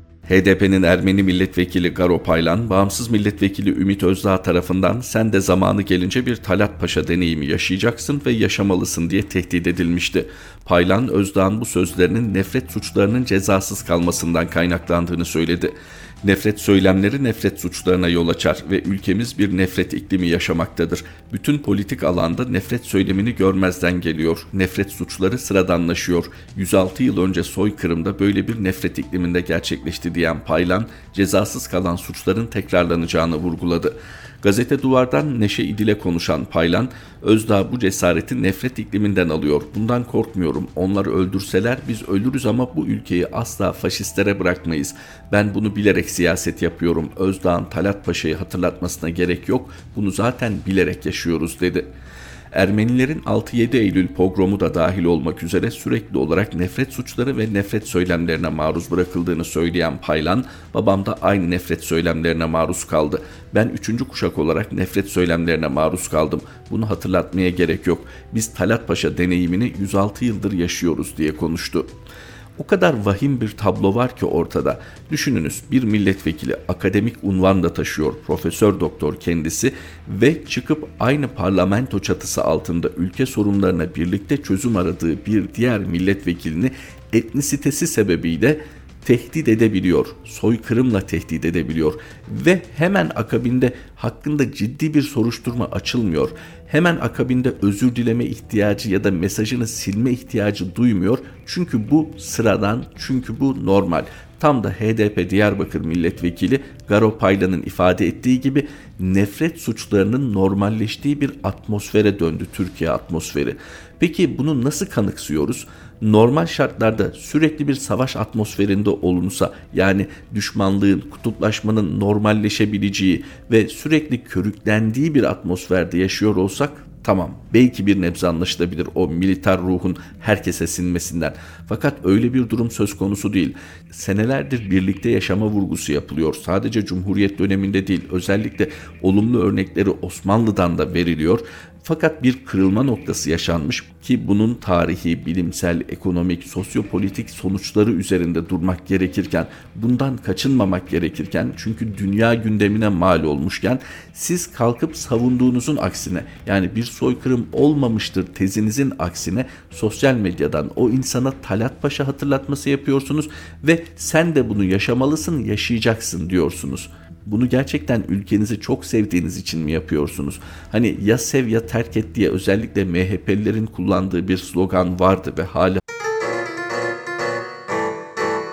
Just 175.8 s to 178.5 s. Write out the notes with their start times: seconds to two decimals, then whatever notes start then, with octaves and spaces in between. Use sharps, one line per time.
175.89 A#4
176.00 G#4
176.04 A4
176.20 A#2 F#3 B3 E4
176.33 F4
176.46 E4
176.57 F4
176.70 A#2 F#3 B3 F#4
176.82 F4
177.07 F4
177.19 A#2 F#3 B3 F#4
177.68 G2 E3 A3
178.17 G2 E3 A3 F#4